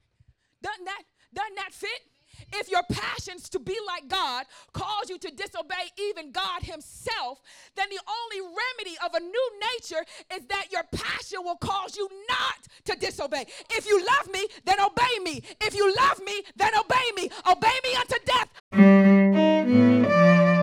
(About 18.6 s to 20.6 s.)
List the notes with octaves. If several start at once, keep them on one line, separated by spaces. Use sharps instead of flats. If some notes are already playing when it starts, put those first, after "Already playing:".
G3
D#4
A2 B3
F3 D5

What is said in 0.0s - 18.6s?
Doesn't that, doesn't that fit? If your passions to be like God cause you to disobey even God Himself, then the only remedy of a new nature is that your passion will cause you not to disobey. If you love me, then obey me. If you love me, then obey me. Obey me unto death.